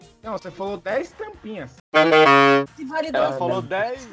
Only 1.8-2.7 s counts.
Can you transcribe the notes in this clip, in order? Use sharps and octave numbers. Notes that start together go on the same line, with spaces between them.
D#3
E3
D#3
C#3